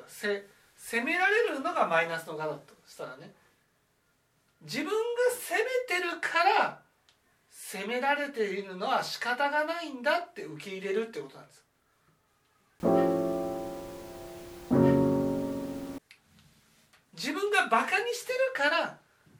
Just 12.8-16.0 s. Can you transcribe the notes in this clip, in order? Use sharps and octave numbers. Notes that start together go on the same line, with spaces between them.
F3 A3 C#4 E4 G4
F2 C#3 F#3 A#3 C#4